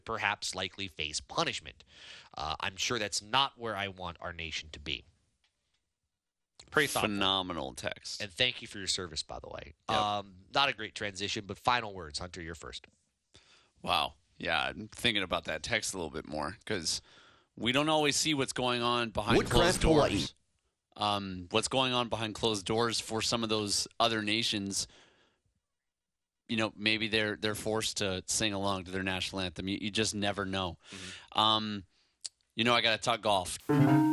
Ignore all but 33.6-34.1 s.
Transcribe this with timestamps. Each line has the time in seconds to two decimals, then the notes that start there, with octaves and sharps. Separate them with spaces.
33.69 D3
33.73 C#4
33.78 C3 D4
33.87 C#3 D#4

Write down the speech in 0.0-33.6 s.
perhaps likely face punishment. Uh, I'm sure that's not where I want our nation to be. Pretty thoughtful. Phenomenal text. And thank you for your service, by the way. Um, not a great transition, but final words. Hunter, you're first. Wow. Yeah, I'm thinking about that text a little bit more because we don't always see what's going on behind Woodcraft closed doors. Um, what's going on behind closed doors for some of those other nations you know, maybe they're they're forced to sing along to their national anthem. You, you just never know. Um, you know, I got to talk golf.